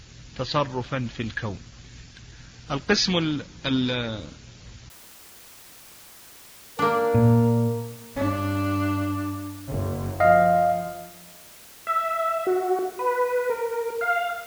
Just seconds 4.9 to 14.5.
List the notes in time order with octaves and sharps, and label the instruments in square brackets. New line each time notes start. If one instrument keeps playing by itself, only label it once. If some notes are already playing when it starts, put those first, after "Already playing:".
[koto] A#3 D4 [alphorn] A#4
[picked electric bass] A#2
[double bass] G2 D4
F#1
[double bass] F3 [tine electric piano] D#5 F5
[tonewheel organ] E5
F#4
B4
A#4
F5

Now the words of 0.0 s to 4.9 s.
تصرفا في الكون. القسم ال ال